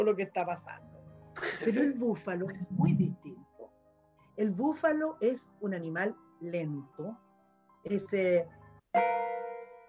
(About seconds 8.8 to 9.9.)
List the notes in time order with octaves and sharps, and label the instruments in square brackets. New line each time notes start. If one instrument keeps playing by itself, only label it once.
[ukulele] A#4 B4 F5